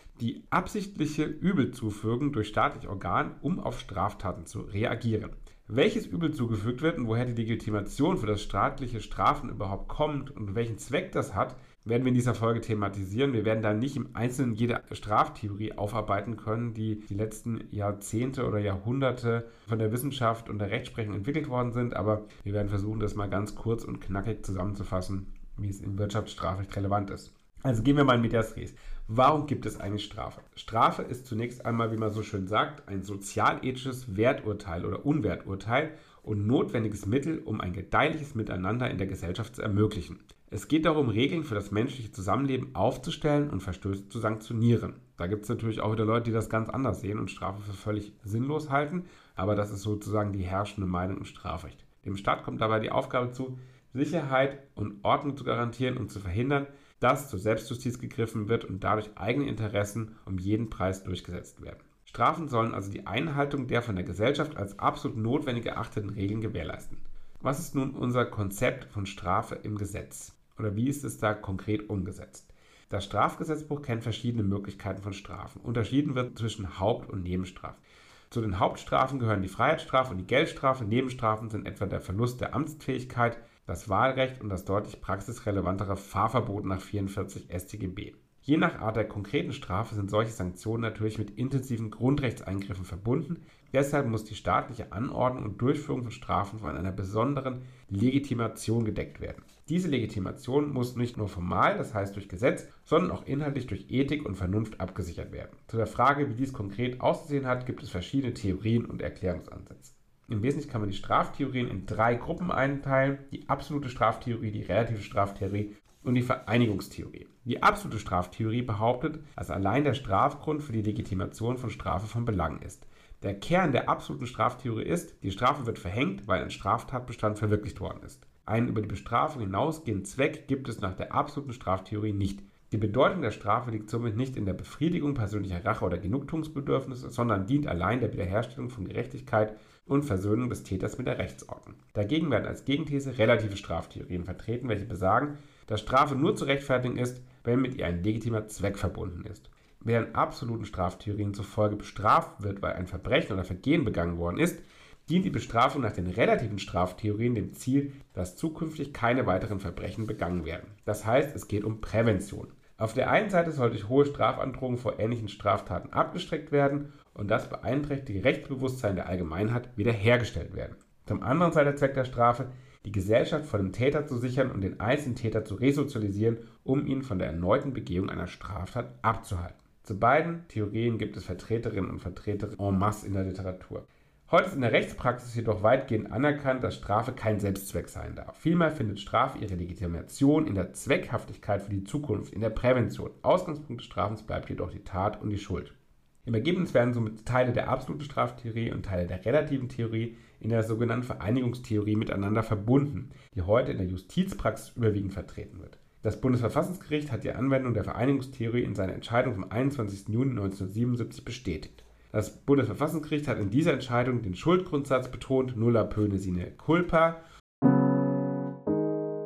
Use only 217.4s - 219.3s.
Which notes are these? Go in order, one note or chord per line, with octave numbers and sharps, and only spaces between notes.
C#3 F#3 B3
D#3 G#3 D#4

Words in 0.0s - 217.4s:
die absichtliche Übelzufügung durch staatliche Organe, um auf Straftaten zu reagieren. Welches Übel zugefügt wird und woher die Legitimation für das staatliche Strafen überhaupt kommt und welchen Zweck das hat, werden wir in dieser Folge thematisieren. Wir werden da nicht im Einzelnen jede Straftheorie aufarbeiten können, die die letzten Jahrzehnte oder Jahrhunderte von der Wissenschaft und der Rechtsprechung entwickelt worden sind, aber wir werden versuchen, das mal ganz kurz und knackig zusammenzufassen, wie es im Wirtschaftsstrafrecht relevant ist. Also gehen wir mal in Medias Res. Warum gibt es eigentlich Strafe? Strafe ist zunächst einmal, wie man so schön sagt, ein sozialethisches Werturteil oder Unwerturteil und notwendiges Mittel, um ein gedeihliches Miteinander in der Gesellschaft zu ermöglichen. Es geht darum, Regeln für das menschliche Zusammenleben aufzustellen und Verstöße zu sanktionieren. Da gibt es natürlich auch wieder Leute, die das ganz anders sehen und Strafe für völlig sinnlos halten, aber das ist sozusagen die herrschende Meinung im Strafrecht. Dem Staat kommt dabei die Aufgabe zu, Sicherheit und Ordnung zu garantieren und zu verhindern, dass zur Selbstjustiz gegriffen wird und dadurch eigene Interessen um jeden Preis durchgesetzt werden. Strafen sollen also die Einhaltung der von der Gesellschaft als absolut notwendig erachteten Regeln gewährleisten. Was ist nun unser Konzept von Strafe im Gesetz? Oder wie ist es da konkret umgesetzt? Das Strafgesetzbuch kennt verschiedene Möglichkeiten von Strafen. Unterschieden wird zwischen Haupt- und Nebenstrafen. Zu den Hauptstrafen gehören die Freiheitsstrafe und die Geldstrafe. Nebenstrafen sind etwa der Verlust der Amtsfähigkeit, das Wahlrecht und das deutlich praxisrelevantere Fahrverbot nach 44 StGB. Je nach Art der konkreten Strafe sind solche Sanktionen natürlich mit intensiven Grundrechtseingriffen verbunden. Deshalb muss die staatliche Anordnung und Durchführung von Strafen von einer besonderen Legitimation gedeckt werden. Diese Legitimation muss nicht nur formal, das heißt durch Gesetz, sondern auch inhaltlich durch Ethik und Vernunft abgesichert werden. Zu der Frage, wie dies konkret auszusehen hat, gibt es verschiedene Theorien und Erklärungsansätze. Im Wesentlichen kann man die Straftheorien in drei Gruppen einteilen. Die absolute Straftheorie, die relative Straftheorie und die Vereinigungstheorie. Die absolute Straftheorie behauptet, dass allein der Strafgrund für die Legitimation von Strafe von Belang ist. Der Kern der absoluten Straftheorie ist, die Strafe wird verhängt, weil ein Straftatbestand verwirklicht worden ist. Einen über die Bestrafung hinausgehenden Zweck gibt es nach der absoluten Straftheorie nicht. Die Bedeutung der Strafe liegt somit nicht in der Befriedigung persönlicher Rache oder Genugtuungsbedürfnisse, sondern dient allein der Wiederherstellung von Gerechtigkeit und Versöhnung des Täters mit der Rechtsordnung. Dagegen werden als Gegenthese relative Straftheorien vertreten, welche besagen, dass Strafe nur zu rechtfertigen ist, wenn mit ihr ein legitimer Zweck verbunden ist. Während absoluten Straftheorien zufolge bestraft wird, weil ein Verbrechen oder Vergehen begangen worden ist, dient die Bestrafung nach den relativen Straftheorien dem Ziel, dass zukünftig keine weiteren Verbrechen begangen werden. Das heißt, es geht um Prävention. Auf der einen Seite soll durch hohe Strafandrohungen vor ähnlichen Straftaten abgestreckt werden und das beeinträchtige Rechtsbewusstsein der Allgemeinheit wiederhergestellt werden. Zum anderen sei der Zweck der Strafe, die Gesellschaft vor dem Täter zu sichern und den einzelnen Täter zu resozialisieren, um ihn von der erneuten Begehung einer Straftat abzuhalten. Zu beiden Theorien gibt es Vertreterinnen und Vertreter en masse in der Literatur. Heute ist in der Rechtspraxis jedoch weitgehend anerkannt, dass Strafe kein Selbstzweck sein darf. Vielmehr findet Strafe ihre Legitimation in der Zweckhaftigkeit für die Zukunft, in der Prävention. Ausgangspunkt des Strafens bleibt jedoch die Tat und die Schuld. Im Ergebnis werden somit Teile der absoluten Straftheorie und Teile der relativen Theorie in der sogenannten Vereinigungstheorie miteinander verbunden, die heute in der Justizpraxis überwiegend vertreten wird. Das Bundesverfassungsgericht hat die Anwendung der Vereinigungstheorie in seiner Entscheidung vom 21. Juni 1977 bestätigt. Das Bundesverfassungsgericht hat in dieser Entscheidung den Schuldgrundsatz betont, nulla pöne sine culpa,